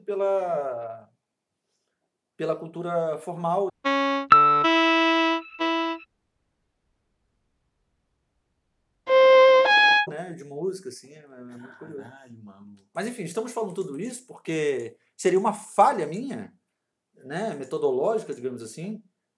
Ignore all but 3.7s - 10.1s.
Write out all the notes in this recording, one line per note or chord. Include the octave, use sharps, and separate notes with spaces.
C#4
D3 E6
E4
E4
C5
G#5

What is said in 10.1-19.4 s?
né, de música, assim, é muito curioso. Caralho. Mas enfim, estamos falando tudo isso porque seria uma falha minha, né, metodológica, digamos assim,